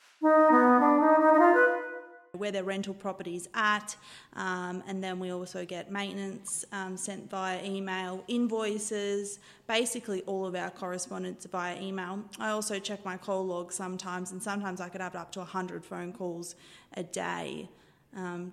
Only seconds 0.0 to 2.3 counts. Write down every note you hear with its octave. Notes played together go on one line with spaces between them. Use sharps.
D#4
B3
D4
D#4
D#4
D#4
F4
B4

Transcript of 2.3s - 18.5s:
where their rental property's at. Um, and then we also get maintenance um, sent via email, invoices, basically all of our correspondence via email. I also check my call log sometimes, and sometimes I could have up to 100 phone calls a day. Um,